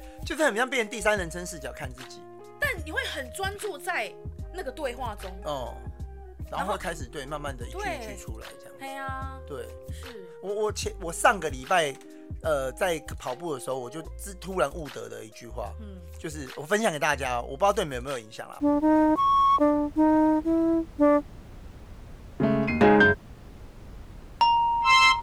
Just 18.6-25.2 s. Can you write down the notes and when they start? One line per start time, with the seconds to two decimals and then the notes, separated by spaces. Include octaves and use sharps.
18.61 D4
18.81 D#4
19.17 C#6
19.59 D4
19.96 D#4
20.44 E4
20.99 D4
22.40 C#3 G#3 A3
22.68 D#2 C7 D#7
22.81 C#3 G#3 D#4 G#4 G#5
23.00 F#2 G6
24.41 A#5
24.84 C6 E6